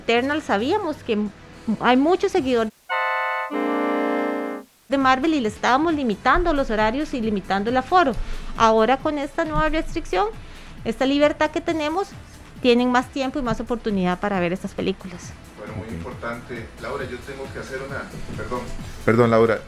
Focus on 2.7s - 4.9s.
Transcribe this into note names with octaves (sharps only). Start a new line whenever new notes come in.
C5 D#5 E5 F#5 A5
G#3 A#3 C4 D4